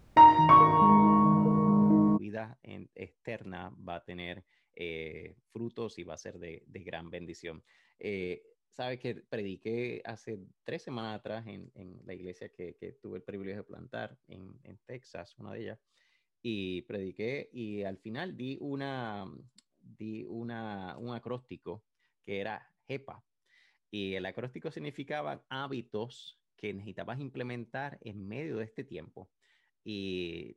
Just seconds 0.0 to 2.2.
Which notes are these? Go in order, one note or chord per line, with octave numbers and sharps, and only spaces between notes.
D#4 A#5
D#3
C#6
A#4
G#3
D#4
D#3
A#4
G#3
D#4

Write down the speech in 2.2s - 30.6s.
vida externa va a tener frutos y va a ser de, gran bendición. Sabes que prediqué hace tres semanas atrás en, la iglesia que, tuve el privilegio de plantar en, en Texas, una de ellas y prediqué y al final di una, di una, un acróstico que era JEPA. Y el acróstico significaba hábitos que necesitabas implementar en medio de este tiempo. Y